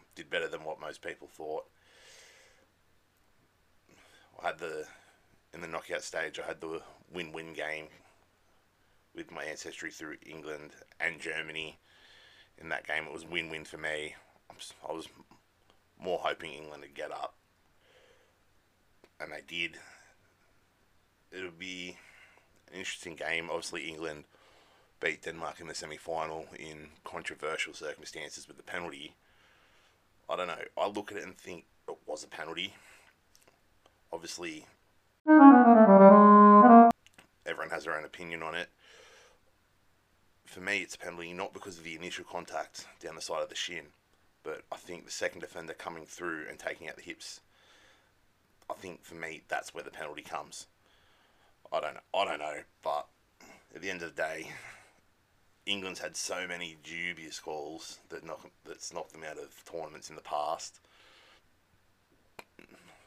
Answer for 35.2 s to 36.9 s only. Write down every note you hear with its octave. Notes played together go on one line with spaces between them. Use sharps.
D#4
C#4
B3
A#3
A3
G3
G3
G#3
B3
A#3